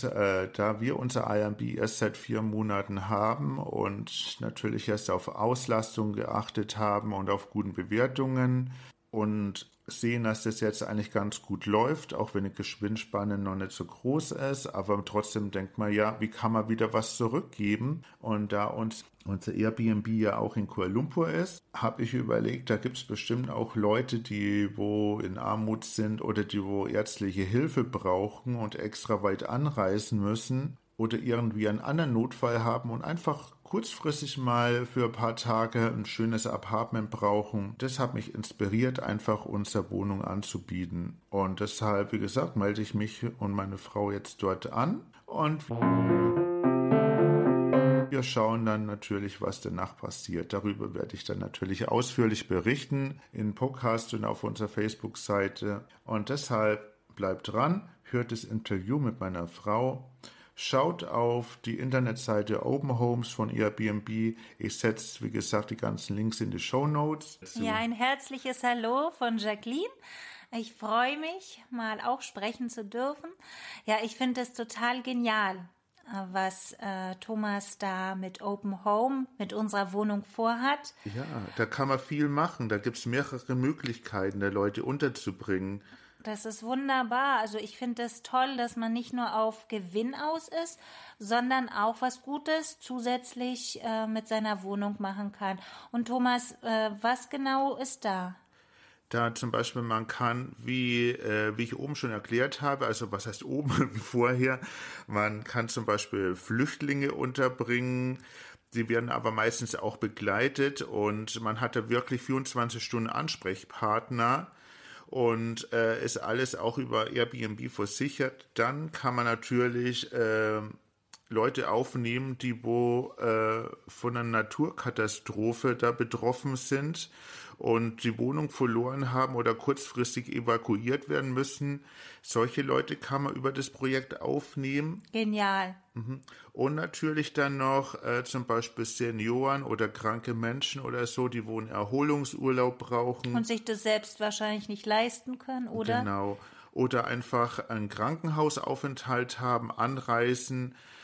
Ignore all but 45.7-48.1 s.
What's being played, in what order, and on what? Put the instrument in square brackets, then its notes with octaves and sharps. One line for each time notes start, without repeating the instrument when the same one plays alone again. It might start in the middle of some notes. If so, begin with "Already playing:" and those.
Already playing: [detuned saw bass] A#2
[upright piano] F#2
F3
F3
C3
[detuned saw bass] D3 [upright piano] A3
[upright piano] F3
C3
[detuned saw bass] C#3 [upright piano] C4